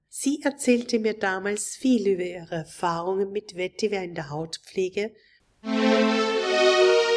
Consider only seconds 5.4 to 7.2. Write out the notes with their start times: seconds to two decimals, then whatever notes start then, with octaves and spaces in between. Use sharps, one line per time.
5.62 A3 C4
5.96 A4
6.33 F#4 D#5
6.77 A#4